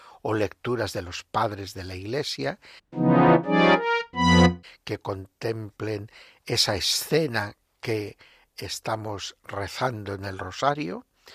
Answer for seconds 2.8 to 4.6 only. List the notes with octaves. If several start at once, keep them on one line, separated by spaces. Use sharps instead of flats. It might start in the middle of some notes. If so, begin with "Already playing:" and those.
C#3 E3 F3 B3 D#4
F3 G3 C#4 D#4 G#4 D5
A#4
F2 F3 B3 B5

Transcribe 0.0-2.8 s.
o lecturas de los padres de la Iglesia